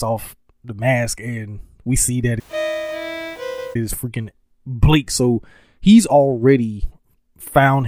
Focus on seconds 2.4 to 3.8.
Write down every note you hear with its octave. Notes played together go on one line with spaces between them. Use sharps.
E4 D#5
E4
B4 C5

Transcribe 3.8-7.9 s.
it is freaking Blake. So he's already found